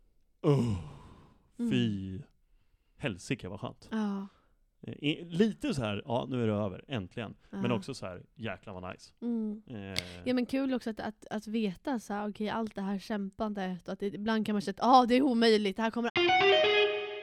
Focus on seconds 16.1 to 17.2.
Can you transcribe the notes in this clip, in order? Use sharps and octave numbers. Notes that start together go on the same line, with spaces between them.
F4
F#5
G4
D#5
G#4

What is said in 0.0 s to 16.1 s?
oh, Mm. Fy helsike vad skönt. Ja. Eh, lite så här, ja nu är det över, äntligen. Men Ja. också så här, jäklar vad nice. Mm. Eh, Ja men kul också att, att, att veta så här, okej allt det här kämpandet att det, ibland kan man känna att ah, det är omöjligt, det här kommer